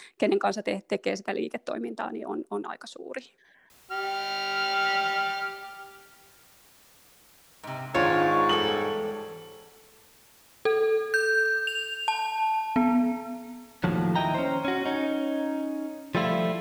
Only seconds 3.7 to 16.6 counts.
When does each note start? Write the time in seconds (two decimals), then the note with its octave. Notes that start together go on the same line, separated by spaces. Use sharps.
3.91 G4 F6
7.63 G#2 C3
7.95 G#2 D#3 D4 D#4 F4 C#5
8.49 E2 G3 A4 F#7
10.65 A4
11.14 G6
11.67 F7
12.08 A5
12.76 B3
13.84 D#2 A2 F3 F#3
14.16 D#3 E4 D#5 G5 A#5
14.34 C#4 C5
14.65 C#4 F#4
14.85 C#4 D#4
16.15 F3 G3 A3 E4 F4